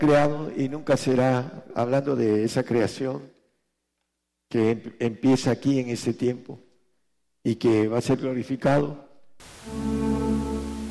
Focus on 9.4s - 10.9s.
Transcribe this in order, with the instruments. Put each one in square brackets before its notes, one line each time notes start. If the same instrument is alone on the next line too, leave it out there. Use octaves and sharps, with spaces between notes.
[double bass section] C#2 A3